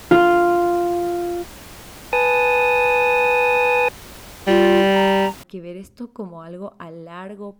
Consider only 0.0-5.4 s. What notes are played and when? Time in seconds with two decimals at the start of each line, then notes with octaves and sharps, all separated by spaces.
0.11 F4
2.13 B4 G#5 A5 D#6
4.47 G3 F4
4.94 A#5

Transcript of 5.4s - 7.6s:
que ver esto como algo a largo